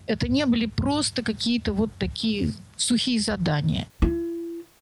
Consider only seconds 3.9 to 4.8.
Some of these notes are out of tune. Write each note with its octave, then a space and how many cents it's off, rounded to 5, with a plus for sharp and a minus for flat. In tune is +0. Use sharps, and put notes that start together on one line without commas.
E4 +40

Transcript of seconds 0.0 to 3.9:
Это не были просто какие-то вот такие сухие задания.